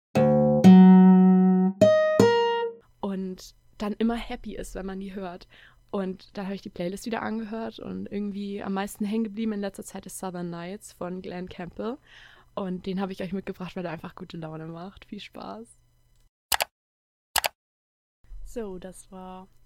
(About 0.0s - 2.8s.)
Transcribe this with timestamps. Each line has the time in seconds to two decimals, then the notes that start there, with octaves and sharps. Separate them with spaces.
0.15 D2
0.64 F#3
1.81 D#5
2.19 A#4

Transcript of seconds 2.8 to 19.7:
und dann immer happy ist, wenn man die hört. Und dann habe ich die Playlist wieder angehört und irgendwie am meisten hängen geblieben in letzter Zeit ist Southern Nights von Glenn Campbell. Und den habe ich euch mitgebracht, weil er einfach gute Laune macht. Viel Spaß. So, das war